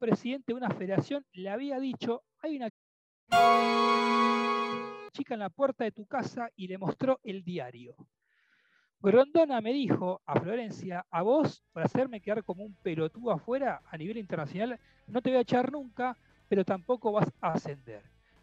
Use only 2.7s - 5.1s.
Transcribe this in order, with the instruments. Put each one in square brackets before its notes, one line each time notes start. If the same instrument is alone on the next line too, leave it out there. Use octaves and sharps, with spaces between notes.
[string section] A#3 B4 C#6 [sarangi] G#4 [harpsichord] F5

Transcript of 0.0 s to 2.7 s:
presidente de una federación le había dicho, hay una